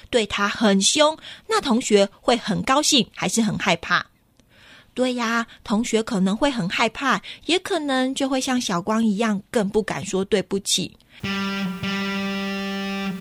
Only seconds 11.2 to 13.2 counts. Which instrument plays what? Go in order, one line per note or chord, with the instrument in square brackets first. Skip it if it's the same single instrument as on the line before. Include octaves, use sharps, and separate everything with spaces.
[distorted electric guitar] G3
G3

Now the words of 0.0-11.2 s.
对他很凶，那同学会很高兴，还是很害怕？对呀，同学可能会很害怕，也可能就会像小光一样，更不敢说对不起。